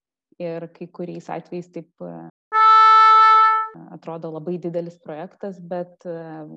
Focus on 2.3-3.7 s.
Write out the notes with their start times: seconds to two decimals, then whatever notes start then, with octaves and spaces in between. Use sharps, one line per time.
2.54 A4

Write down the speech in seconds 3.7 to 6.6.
atrodo labai didelis projektas, bet e,